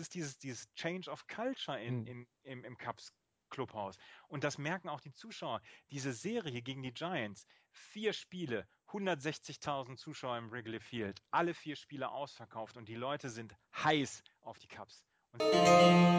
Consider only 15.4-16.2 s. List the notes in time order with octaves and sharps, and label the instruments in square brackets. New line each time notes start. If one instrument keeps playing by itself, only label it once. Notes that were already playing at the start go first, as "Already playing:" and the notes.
Already playing: [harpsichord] D#4 A4
F3
C5 D#5
F3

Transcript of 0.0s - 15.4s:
ist dieses, dieses Change of Culture in, hm. in, im, im Cups Clubhaus. Und das merken auch die Zuschauer. Diese Serie gegen die Giants, vier Spiele, 160.000 Zuschauer im Wrigley Field, alle vier Spiele ausverkauft und die Leute sind heiß auf die Cups. Und